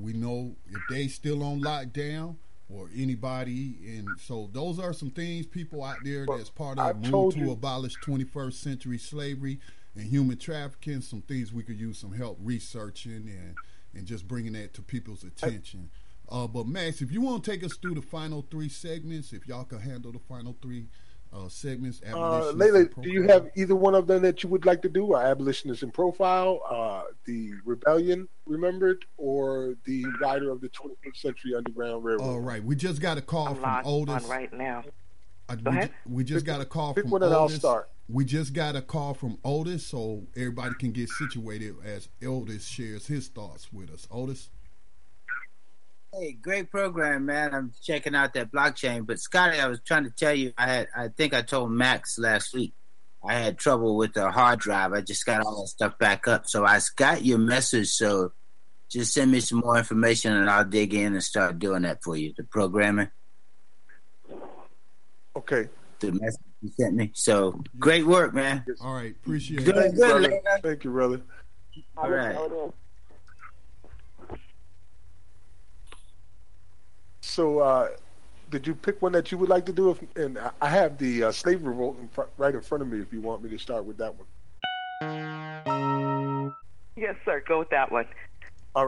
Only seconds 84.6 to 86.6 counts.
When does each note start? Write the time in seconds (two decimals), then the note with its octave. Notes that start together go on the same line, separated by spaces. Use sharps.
84.64 F#5
85.01 D#3
85.66 C#3 D#5 A#5 E6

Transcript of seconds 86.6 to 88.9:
Yes, sir. Go with that one. All